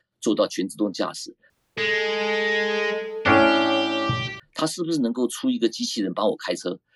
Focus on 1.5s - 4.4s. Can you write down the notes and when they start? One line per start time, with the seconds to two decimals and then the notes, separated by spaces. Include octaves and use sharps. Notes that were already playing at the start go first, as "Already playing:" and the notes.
1.78 G#3 A4
3.26 A2 C#4 D4 G4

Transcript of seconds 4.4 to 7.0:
他是不是能够出一个机器人帮我开车？